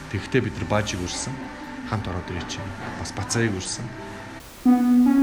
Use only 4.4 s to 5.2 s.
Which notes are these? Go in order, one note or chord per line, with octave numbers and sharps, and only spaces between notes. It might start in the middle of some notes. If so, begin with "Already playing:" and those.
B3
C#4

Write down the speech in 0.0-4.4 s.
Тэгэхдээ бид нар баажиг өрсөн. Хамт ороод ирээ чинь. Бас бацааг өрсөн